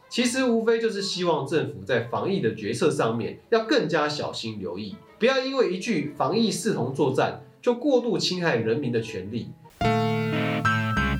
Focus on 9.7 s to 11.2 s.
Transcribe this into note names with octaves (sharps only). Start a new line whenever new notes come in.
A#2 D#3 A3 F5
C4 D#4
A2 E6 G6
C2 C#3 G#3 G6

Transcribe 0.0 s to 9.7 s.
其实无非就是希望政府在防疫的决策上面要更加小心留意，不要因为一句防疫视同作战，就过度侵害人民的权利。